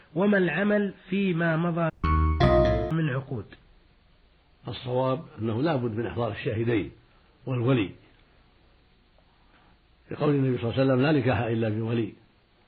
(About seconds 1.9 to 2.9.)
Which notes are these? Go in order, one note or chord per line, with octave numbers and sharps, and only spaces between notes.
D#2 C#6
B1 C3 F4 D#5
A2